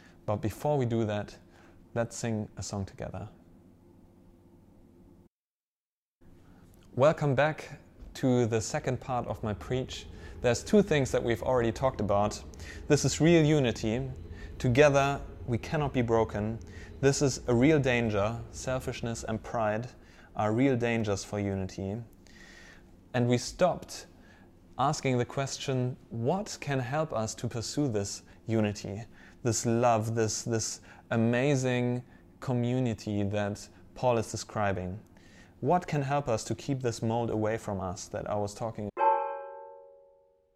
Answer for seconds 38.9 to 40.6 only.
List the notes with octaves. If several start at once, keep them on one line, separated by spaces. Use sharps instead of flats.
F#4 G4 A#4 C#5 G#5 A5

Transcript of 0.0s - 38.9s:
But before we do that, let's sing a song together. Welcome back to the second part of my preach. There's two things that we've already talked about. This is real unity. Together, we cannot be broken. This is a real danger. Selfishness and pride are real dangers for unity. And we stopped asking the question what can help us to pursue this unity, this love, this, this amazing community that Paul is describing? What can help us to keep this mold away from us that I was talking